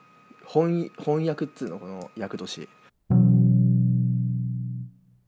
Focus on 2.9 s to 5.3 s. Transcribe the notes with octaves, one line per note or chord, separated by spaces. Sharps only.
B2 E3 F#3 C#4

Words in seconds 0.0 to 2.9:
翻翻訳っつうのこの役年、